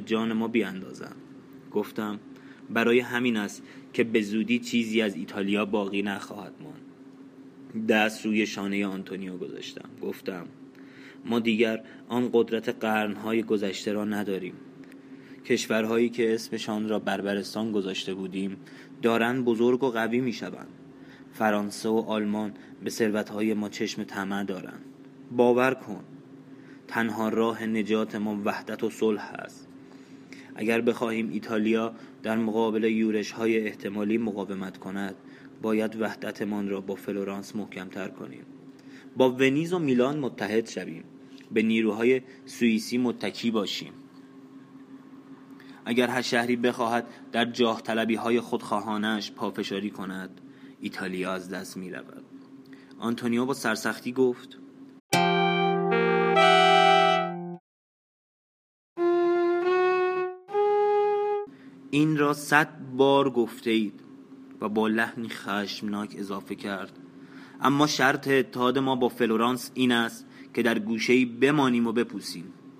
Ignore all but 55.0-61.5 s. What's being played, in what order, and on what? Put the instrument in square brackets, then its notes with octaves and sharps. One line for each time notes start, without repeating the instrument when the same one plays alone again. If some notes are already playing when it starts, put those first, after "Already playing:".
[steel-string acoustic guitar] F3 [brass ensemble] G4 [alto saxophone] G5
[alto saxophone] A#3
[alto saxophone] E5 [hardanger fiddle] F#5 G5
[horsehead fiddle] F4
F#4
G#4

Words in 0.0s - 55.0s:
جان ما بیاندازند. گفتم برای همین است که به زودی چیزی از ایتالیا باقی نخواهد ماند. دست روی شانه آنتونیو گذاشتم. گفتم ما دیگر آن قدرت قرنهای گذشته را نداریم. کشورهایی که اسمشان را بربرستان گذاشته بودیم دارند بزرگ و قوی می شوند فرانسه و آلمان به ثروتهای ما چشم طمع دارند. باور کن تنها راه نجات ما وحدت و صلح است. اگر بخواهیم ایتالیا در مقابل یورش های احتمالی مقاومت کند باید وحدتمان را با فلورانس محکمتر کنیم. با ونیز و میلان متحد شویم. به نیروهای سوئیسی متکی باشیم. اگر هر شهری بخواهد در جاه طلبی های خودخواهانه‌اش پافشاری کند ایتالیا از دست می رود آنتونیو با سرسختی گفت